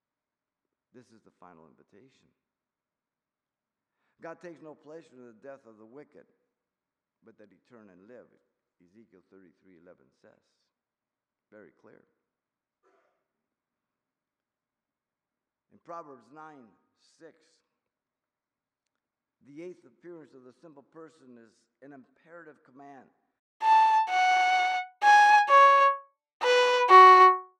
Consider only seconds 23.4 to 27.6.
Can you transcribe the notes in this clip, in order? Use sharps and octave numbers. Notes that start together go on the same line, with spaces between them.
A5
F#5
G#5
C#5
B4
F#4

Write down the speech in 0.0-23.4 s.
This is the final invitation. God takes no pleasure in the death of the wicked, but that he turn and live. Ezekiel 33 11 says. Very clear. In Proverbs 9 6, the eighth appearance of the simple person is an imperative command,